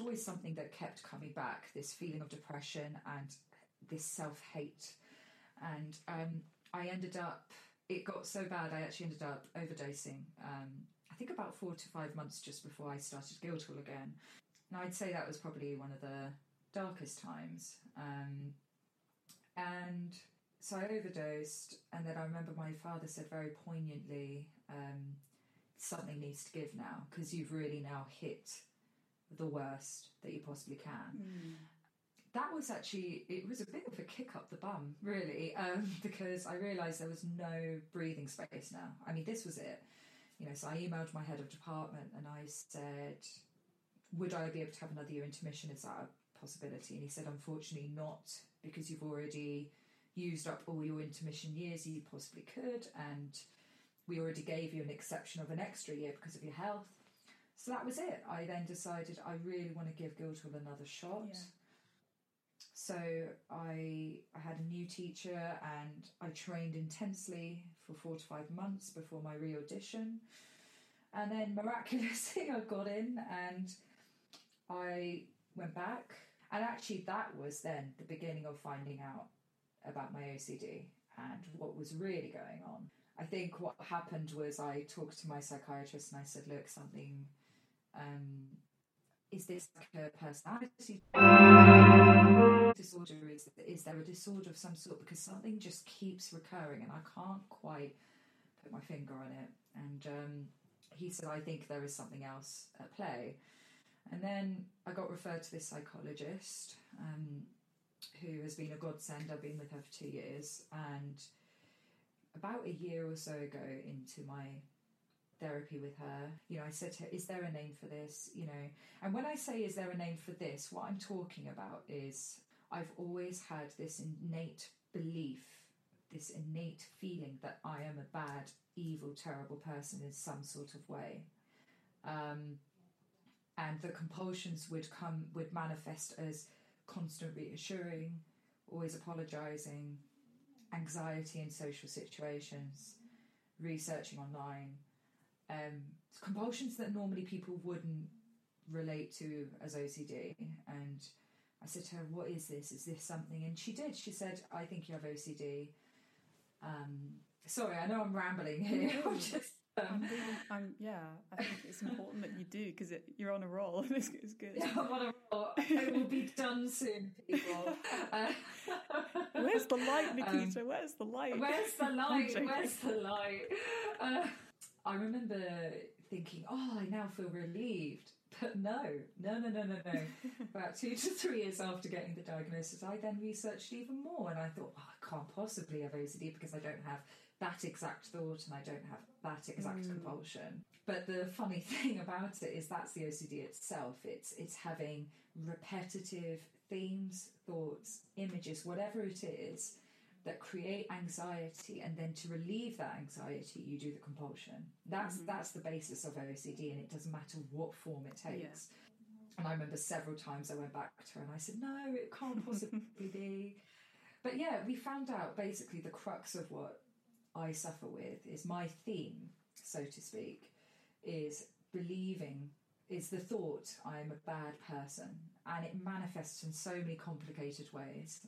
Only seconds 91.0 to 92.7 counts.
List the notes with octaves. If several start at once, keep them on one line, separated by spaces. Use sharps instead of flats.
G#2 G3 F4 E6
A#3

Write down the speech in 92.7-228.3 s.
disorder? Is, is there a disorder of some sort? Because something just keeps recurring and I can't quite put my finger on it. And um, he said, I think there is something else at play. And then I got referred to this psychologist um, who has been a godsend. I've been with her for two years. And about a year or so ago into my therapy with her, you know, I said to her, Is there a name for this? You know, and when I say, Is there a name for this? What I'm talking about is I've always had this innate belief, this innate feeling that I am a bad, evil, terrible person in some sort of way. Um, and the compulsions would come, would manifest as constant reassuring, always apologizing, anxiety in social situations, researching online, um, compulsions that normally people wouldn't relate to as OCD. And I said to her, What is this? Is this something? And she did. She said, I think you have OCD. Um, sorry, I know I'm rambling here. I'm just. I'm Um, really, I'm, yeah, I think it's important that you do because you're on a roll. It's, it's good. I'm on a roll. It will be done soon, people. Uh, Where's the light, Nikita? Where's the light? Where's the light? Where's the light? Uh, I remember thinking, oh, I now feel relieved. But no, no, no, no, no, no. About two to three years after getting the diagnosis, I then researched even more and I thought, oh, I can't possibly have OCD because I don't have that exact thought and I don't have that exact Mm. compulsion. But the funny thing about it is that's the OCD itself. It's it's having repetitive themes, thoughts, images, whatever it is that create anxiety and then to relieve that anxiety you do the compulsion. That's Mhm. that's the basis of OCD and it doesn't matter what form it takes. And I remember several times I went back to her and I said, No, it can't possibly be. But yeah, we found out basically the crux of what I suffer with is my theme, so to speak, is believing, is the thought I am a bad person. And it manifests in so many complicated ways.